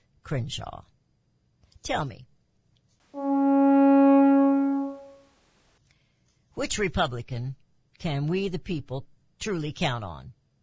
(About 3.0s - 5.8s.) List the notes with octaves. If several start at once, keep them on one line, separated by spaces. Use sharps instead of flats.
C#4